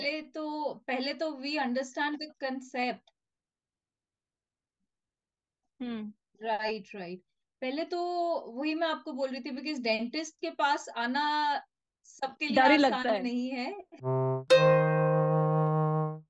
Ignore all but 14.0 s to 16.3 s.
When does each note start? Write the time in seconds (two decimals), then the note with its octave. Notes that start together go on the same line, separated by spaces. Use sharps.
14.02 C3
14.50 D#3 C5 D#5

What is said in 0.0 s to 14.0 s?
पहले तो पहले तो we understand the concept hmm. Right right पहले तो वही मैं आपको बोल रही थी बिकॉज़ डेंटिस्ट के पास आना सबके लिए ही लगता है। नहीं है।